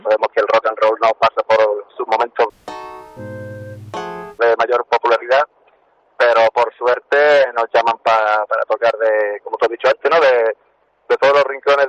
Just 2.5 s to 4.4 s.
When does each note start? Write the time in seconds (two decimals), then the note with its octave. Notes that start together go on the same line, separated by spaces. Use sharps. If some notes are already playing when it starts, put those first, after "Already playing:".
2.68 D#4 F#4 A4 C#6
3.17 G#2 B2 C5
3.94 F3 A3 G#4 F#5 C6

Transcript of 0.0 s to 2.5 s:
sabemos que el rock and roll no pasa por sus momentos